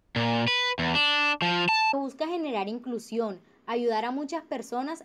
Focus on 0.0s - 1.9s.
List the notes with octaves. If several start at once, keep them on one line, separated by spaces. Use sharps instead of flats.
A#2
B4
E2
D4
F3
A5